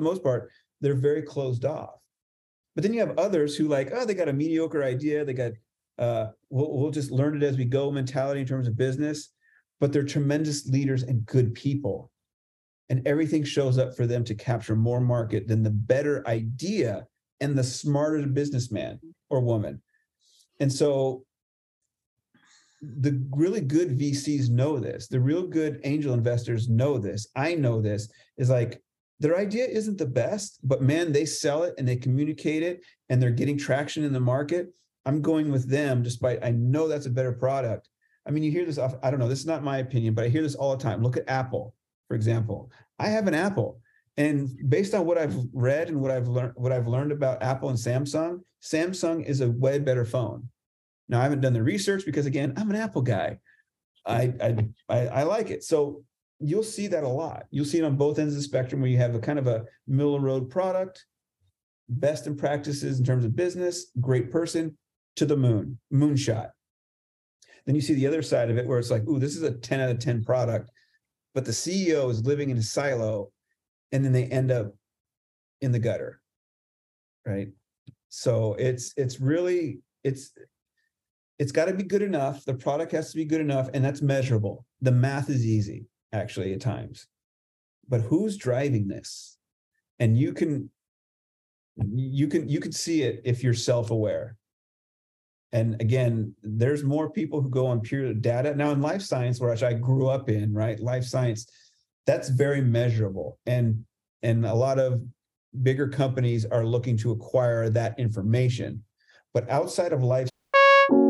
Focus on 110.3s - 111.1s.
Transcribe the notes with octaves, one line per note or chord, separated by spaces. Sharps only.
C#5
A#3 C#4 F#4